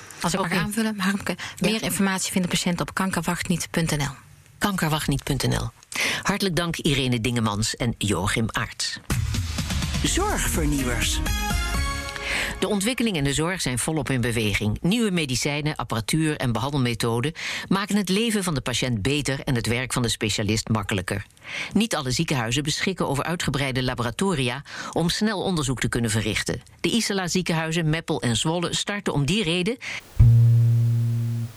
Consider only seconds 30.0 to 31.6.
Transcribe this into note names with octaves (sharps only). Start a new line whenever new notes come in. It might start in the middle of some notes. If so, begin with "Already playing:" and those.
A#2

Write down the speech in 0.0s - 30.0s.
Als ik mag aanvullen, Harmke, meer informatie vindt de patiënt op kankerwachtniet.nl. Kankerwachtniet.nl. Hartelijk dank Irene Dingemans en Joachim Aerts. Zorgvernieuwers. De ontwikkeling in de zorg zijn volop in beweging. Nieuwe medicijnen, apparatuur en behandelmethoden maken het leven van de patiënt beter en het werk van de specialist makkelijker. Niet alle ziekenhuizen beschikken over uitgebreide laboratoria om snel onderzoek te kunnen verrichten. De Isala ziekenhuizen Meppel en Zwolle starten om die reden